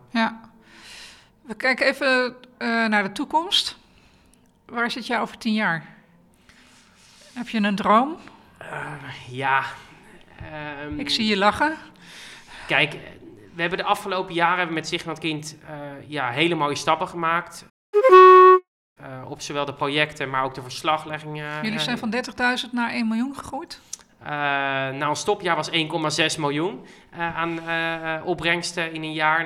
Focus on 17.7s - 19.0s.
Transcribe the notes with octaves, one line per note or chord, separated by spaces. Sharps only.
G#4
C5
F#4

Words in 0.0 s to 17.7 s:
Ja. We kijken even naar de toekomst. Waar zit jij over tien jaar? Heb je een droom? ja. Ehm, Ik zie je lachen. Kijk, we hebben de afgelopen jaren hebben met Sigmund Kind uh, ja, hele mooie stappen gemaakt.